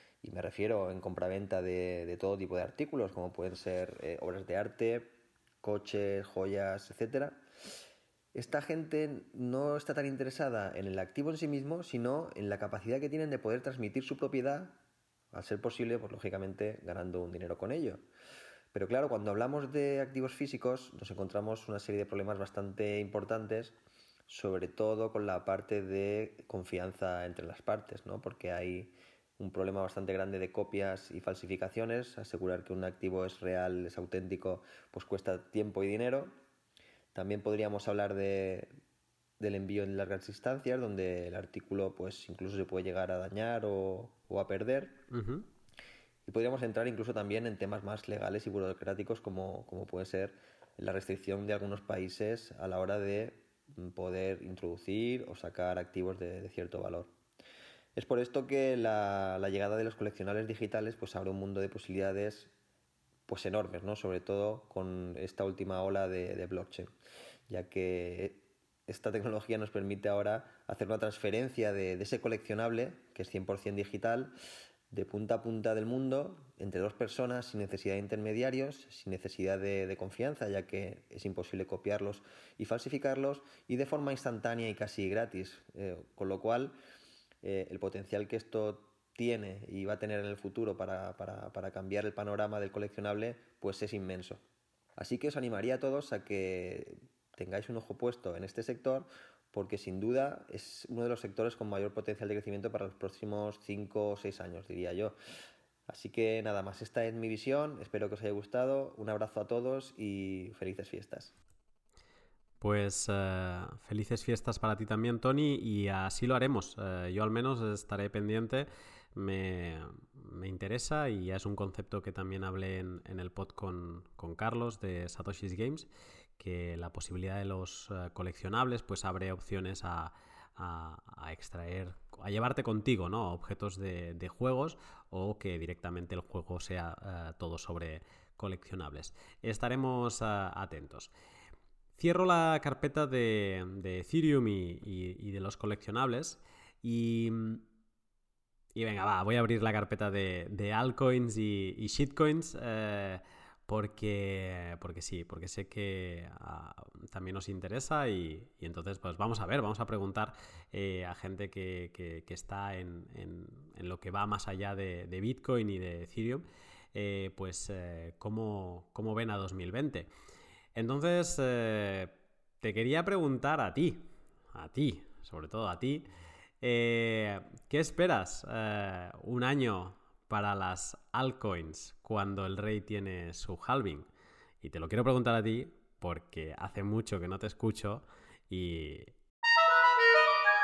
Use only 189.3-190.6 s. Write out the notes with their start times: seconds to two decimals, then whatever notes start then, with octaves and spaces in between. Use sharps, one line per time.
189.43 A#5
189.57 E5
189.69 B4
189.83 B5
189.98 A#4
190.14 D#5
190.27 D6
190.46 G#5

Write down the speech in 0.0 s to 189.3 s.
y me refiero en compraventa de, de todo tipo de artículos, como pueden ser eh, obras de arte, coches, joyas, etc., esta gente no está tan interesada en el activo en sí mismo, sino en la capacidad que tienen de poder transmitir su propiedad, al ser posible, pues lógicamente ganando un dinero con ello. Pero claro, cuando hablamos de activos físicos nos encontramos una serie de problemas bastante importantes, sobre todo con la parte de confianza entre las partes, ¿no? porque hay un problema bastante grande de copias y falsificaciones, asegurar que un activo es real, es auténtico, pues cuesta tiempo y dinero. También podríamos hablar de, del envío en largas distancias, donde el artículo pues incluso se puede llegar a dañar o, a perder. Y podríamos entrar incluso también en temas más legales y burocráticos como, como puede ser la restricción de algunos países a la hora de poder introducir o sacar activos de, cierto valor. Es por esto que la, llegada de los coleccionables digitales pues abre un mundo de posibilidades pues enormes, ¿no? sobre todo con esta última ola de, blockchain, ya que esta tecnología nos permite ahora hacer una transferencia de, ese coleccionable, que es 100% digital, de punta a punta del mundo entre dos personas sin necesidad de intermediarios, sin necesidad de, confianza, ya que es imposible copiarlos y falsificarlos, y de forma instantánea y casi gratis. Eh, con lo cual, eh, el potencial que esto tiene y va a tener en el futuro para, para cambiar el panorama del coleccionable, pues es inmenso. Así que os animaría a todos a que tengáis un ojo puesto en este sector porque sin duda es uno de los sectores con mayor potencial de crecimiento para los próximos 5 o 6 años, diría yo. Así que nada más, esta es mi visión, espero que os haya gustado, un abrazo a todos y felices fiestas. Pues eh, felices fiestas para ti también, Tony, y así lo haremos. Eh, yo al menos estaré pendiente, me, interesa y es un concepto que también hablé en, el pod con, con, Carlos de Satoshi's Games, que la posibilidad de los eh, coleccionables pues abre opciones a, extraer, a llevarte contigo, ¿no? Objetos de, juegos o que directamente el juego sea todo sobre coleccionables. Estaremos atentos. Cierro la carpeta de, Ethereum y, de los coleccionables y, y venga, va, voy a abrir la carpeta de, altcoins y, shitcoins eh, porque, porque sí, porque sé que ah, también os interesa y, entonces pues vamos a ver, vamos a preguntar eh, a gente que, está en, lo que va más allá de, Bitcoin y de Ethereum, eh, pues cómo, cómo ven a 2020. Entonces, te quería preguntar a ti, a ti, sobre todo a ti, eh, ¿qué esperas eh, un año para las altcoins cuando el rey tiene su halving? Y te lo quiero preguntar a ti porque hace mucho que no te escucho y,